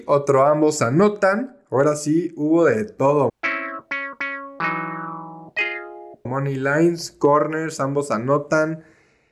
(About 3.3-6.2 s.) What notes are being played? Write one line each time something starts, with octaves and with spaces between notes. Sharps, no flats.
C4 C#4 E4
C#4
C#4
E3 F#3 D#4
F4 G#4 D#5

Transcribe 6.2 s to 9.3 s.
Money lines, corners, ambos anotan.